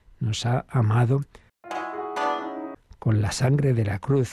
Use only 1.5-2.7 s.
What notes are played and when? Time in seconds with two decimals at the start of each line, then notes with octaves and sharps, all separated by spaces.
1.64 F4
1.70 G#3 E4 F#4
1.93 F#4 G#4
2.16 B3 D4 E4 F#4
2.38 C#4 D#4
2.56 D#4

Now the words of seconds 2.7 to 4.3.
con la sangre de la cruz.